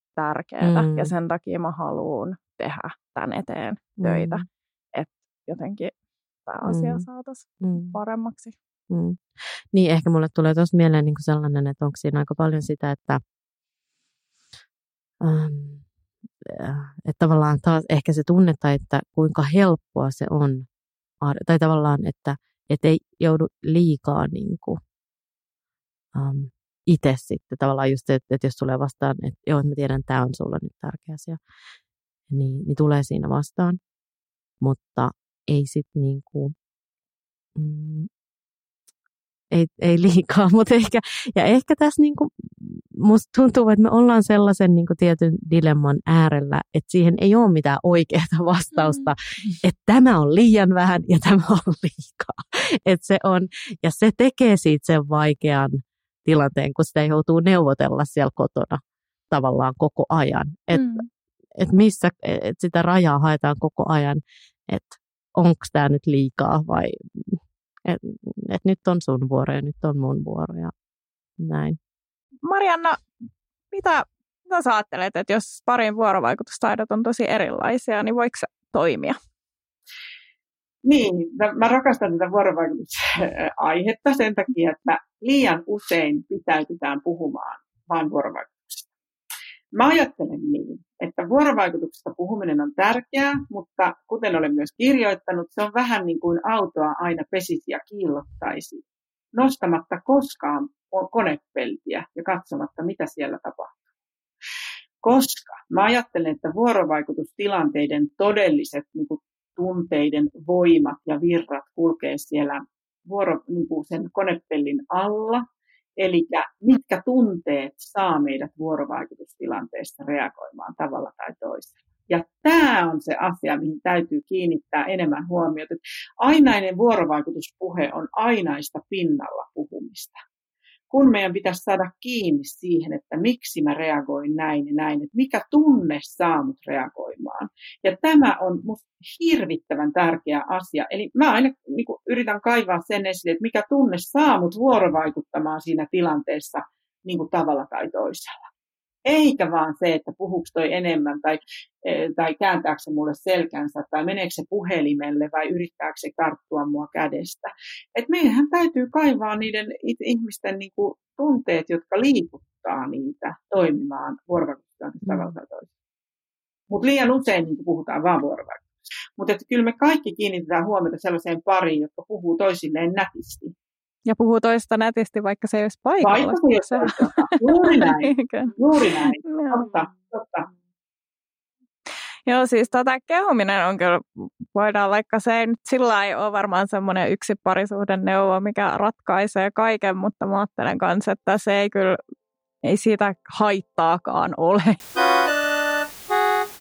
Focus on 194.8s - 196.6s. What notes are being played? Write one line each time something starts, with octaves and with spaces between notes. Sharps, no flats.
C#4 F4 F#4 B4 D#6 G6
D4 D#5 A5 F#6
F#4 G#4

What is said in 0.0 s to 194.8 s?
tärkeää. Mm. Ja sen takia mä haluan tehdä tämän eteen töitä. Mm. Että jotenkin tämä asia mm. saataisiin mm. paremmaksi. Mm. Niin, ehkä mulle tulee tuossa mieleen niin kuin sellainen, että onko siinä aika paljon sitä, että, ähm, että tavallaan taas ehkä se tunnetta, että kuinka helppoa se on, tai tavallaan, että et ei joudu liikaa niin kuin, ähm, itse sitten tavallaan just, että, että jos tulee vastaan, että joo, mä tiedän, että tämä on sulle nyt tärkeä asia, niin, niin tulee siinä vastaan, mutta ei sitten niin kuin, mm, ei, ei liikaa, mutta ehkä, ja ehkä tässä niin kuin, musta tuntuu, että me ollaan sellaisen niin kuin tietyn dilemman äärellä, että siihen ei ole mitään oikeaa vastausta, mm. että tämä on liian vähän ja tämä on liikaa. Että se on, ja se tekee siitä sen vaikean tilanteen, kun sitä joutuu neuvotella siellä kotona tavallaan koko ajan. Että mm. et missä, et sitä rajaa haetaan koko ajan, että onko tämä nyt liikaa vai että et nyt on sun vuoro ja nyt on mun vuoro ja näin. Marianna, mitä, mitä sä ajattelet, että jos parin vuorovaikutustaidot on tosi erilaisia, niin voiko se toimia? Niin, mä rakastan tätä vuorovaikutusaihetta sen takia, että liian usein pitäytytään puhumaan vain vuorovaikutuksesta. Mä ajattelen niin, että vuorovaikutuksesta puhuminen on tärkeää, mutta kuten olen myös kirjoittanut, se on vähän niin kuin autoa aina pesisi ja kiillottaisi, nostamatta koskaan konepeltiä ja katsomatta, mitä siellä tapahtuu. Koska mä ajattelen, että vuorovaikutustilanteiden todelliset niin kuin, tunteiden voimat ja virrat kulkee siellä vuoro, niin kuin sen konepellin alla, Eli mitkä tunteet saa meidät vuorovaikutustilanteessa reagoimaan tavalla tai toisella. Ja tämä on se asia, mihin täytyy kiinnittää enemmän huomiota. Ainainen vuorovaikutuspuhe on ainaista pinnalla puhumista kun meidän pitäisi saada kiinni siihen, että miksi mä reagoin näin ja näin, että mikä tunne saa mut reagoimaan. Ja tämä on musta hirvittävän tärkeä asia. Eli mä aina niin kuin, yritän kaivaa sen esille, että mikä tunne saa mut vuorovaikuttamaan siinä tilanteessa niin kuin tavalla tai toisella. Eikä vaan se, että puhuuko toi enemmän tai, e, tai kääntääkö se mulle selkänsä tai meneekö se puhelimelle vai yrittääkö se karttua mua kädestä. Et meidän täytyy kaivaa niiden ihmisten niin kuin, tunteet, jotka liikuttaa niitä toimimaan vuorovaikutuksessa mm. tavalla toisella. Mutta liian usein niin puhutaan vaan vuorovaikutuksesta. Mutta kyllä me kaikki kiinnitetään huomiota sellaiseen pariin, jotka puhuu toisilleen nätisti. Ja puhuu toista nätisti, vaikka se ei olisi paikalla. Vaikka se ei olisi Juuri näin. Juuri näin. Totta, totta. Joo, siis tota kehuminen on kyllä, voidaan vaikka se ei nyt sillä ei ole varmaan semmoinen yksi parisuhden neuvo, mikä ratkaisee kaiken, mutta mä ajattelen kanssa, että se ei kyllä, ei siitä haittaakaan ole,